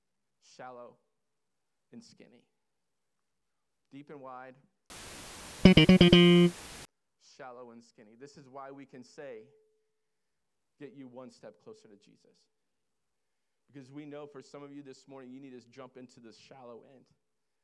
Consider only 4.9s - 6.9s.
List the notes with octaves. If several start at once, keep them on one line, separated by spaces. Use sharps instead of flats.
F#3
D#3
F#3
F3
F3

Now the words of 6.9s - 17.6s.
shallow and skinny. This is why we can say, get you one step closer to Jesus. Because we know for some of you this morning, you need to jump into the shallow end.